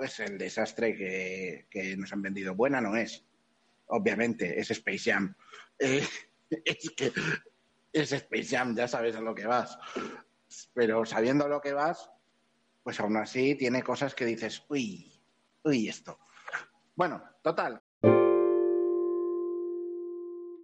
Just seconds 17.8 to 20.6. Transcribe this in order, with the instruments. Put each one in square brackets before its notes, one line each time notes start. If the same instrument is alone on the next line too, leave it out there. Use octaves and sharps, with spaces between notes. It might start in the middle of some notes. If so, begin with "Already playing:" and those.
[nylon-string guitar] F4 G4 A4 C5 D5